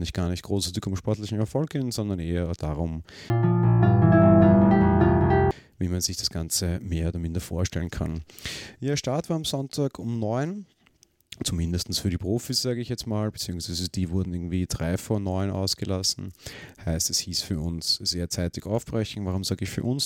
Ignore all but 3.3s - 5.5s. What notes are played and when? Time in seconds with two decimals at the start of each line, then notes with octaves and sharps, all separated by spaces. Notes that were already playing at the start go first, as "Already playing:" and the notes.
Already playing: A#2 F4
3.43 F3
3.63 A#1
3.82 G2 F4
4.02 E3
4.12 E4
4.22 G1
4.41 F2 F4
4.61 F1
4.71 G4
4.81 F2
5.00 C2 F4
5.21 C2
5.30 G4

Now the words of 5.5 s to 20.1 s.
wie man sich das Ganze mehr oder minder vorstellen kann. Ja, Start war am Sonntag um 9 Zumindest für die Profis, sage ich jetzt mal, beziehungsweise die wurden irgendwie drei vor neun ausgelassen. Heißt, es hieß für uns sehr zeitig aufbrechen. Warum sage ich für uns?